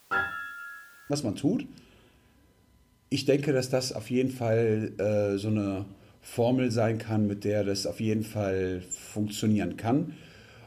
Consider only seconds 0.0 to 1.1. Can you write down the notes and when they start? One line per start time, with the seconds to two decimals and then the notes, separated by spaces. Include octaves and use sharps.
0.11 E6 F6 G#6 A6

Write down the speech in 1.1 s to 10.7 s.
was man tut. Ich denke, dass das auf jeden Fall äh, so eine Formel sein kann, mit der das auf jeden Fall funktionieren kann.